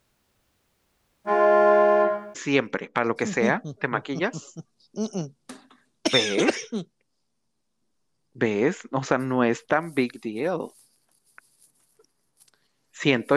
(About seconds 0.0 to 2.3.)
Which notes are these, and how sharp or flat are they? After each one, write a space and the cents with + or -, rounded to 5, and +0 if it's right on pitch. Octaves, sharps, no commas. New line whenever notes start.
G#3 +0 F4 +0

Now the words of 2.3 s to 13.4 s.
siempre, para lo que sea, te maquillas. ¿Ves? ¿Ves? O sea, no es tan big deal. Siento